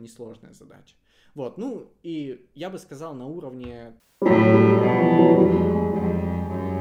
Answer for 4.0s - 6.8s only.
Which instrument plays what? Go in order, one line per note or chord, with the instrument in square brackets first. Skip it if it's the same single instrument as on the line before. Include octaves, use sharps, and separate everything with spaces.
[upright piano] G3
[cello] A2 [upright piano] F#3
[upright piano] G3
G3
[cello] B2
[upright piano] F3
E3
F#3
[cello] F2 [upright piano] G3
[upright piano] G#3
G#3
[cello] F2 [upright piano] G3
[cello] F#2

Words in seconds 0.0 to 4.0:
несложная задача. Вот, ну, и я бы сказал, на уровне